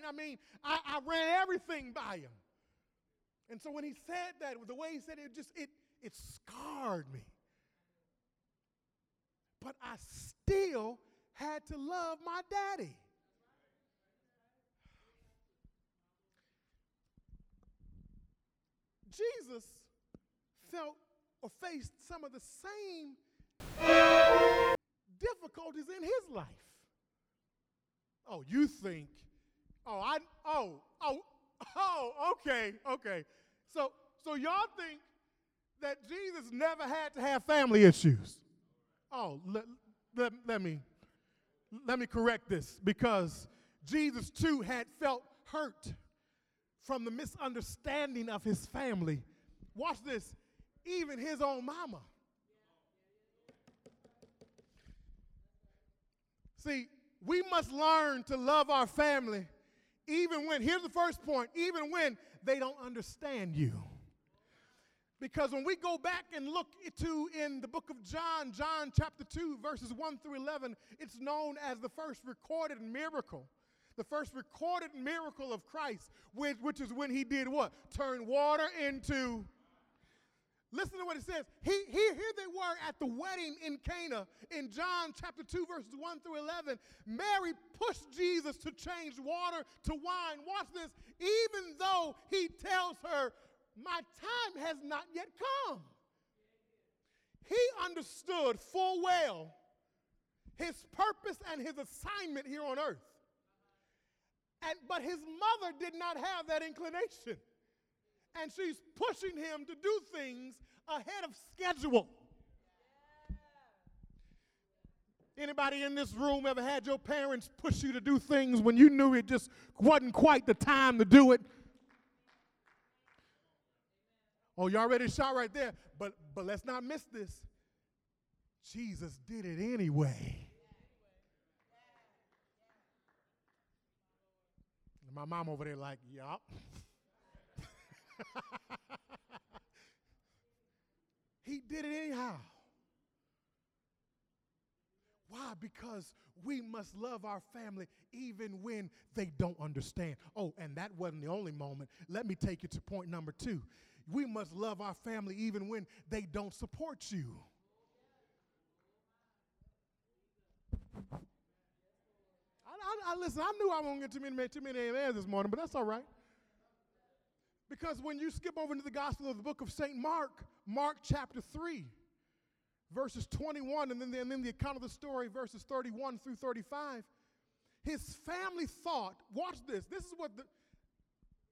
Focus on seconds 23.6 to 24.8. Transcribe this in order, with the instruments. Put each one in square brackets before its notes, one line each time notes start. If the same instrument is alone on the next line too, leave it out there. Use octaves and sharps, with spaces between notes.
[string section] E4 C#5 D#5 E5 G5
F4 A#4 C5